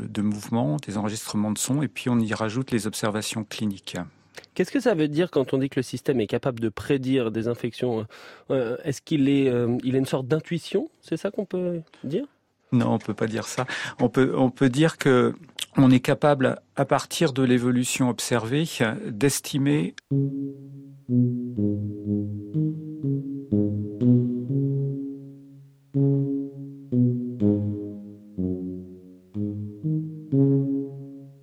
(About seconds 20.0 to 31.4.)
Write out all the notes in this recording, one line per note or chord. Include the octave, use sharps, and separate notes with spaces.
C#3
B2
G#2
G#2
D#3
C#3
G#2
B2
C#3
C#3
B2
G#2
F#2
G#2
D#3
C#3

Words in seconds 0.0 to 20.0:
de mouvements, des enregistrements de son, et puis on y rajoute les observations cliniques. Qu'est-ce que ça veut dire quand on dit que le système est capable de prédire des infections euh, Est-ce qu'il est, euh, il a une sorte d'intuition? C'est ça qu'on peut dire? Non, on peut pas dire ça. On peut, on peut dire que on est capable, à partir de l'évolution observée, d'estimer